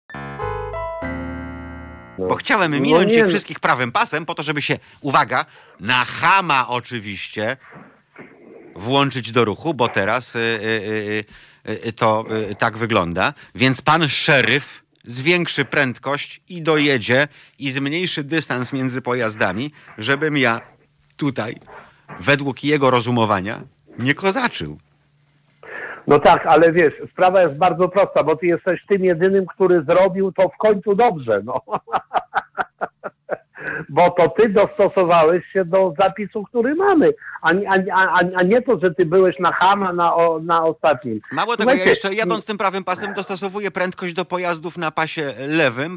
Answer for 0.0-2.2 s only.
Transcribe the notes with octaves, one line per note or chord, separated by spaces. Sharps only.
C#2 A6
G#1 G#4 A4 B4 C6
E5 B5
A#1 D#2 C4 G6 B6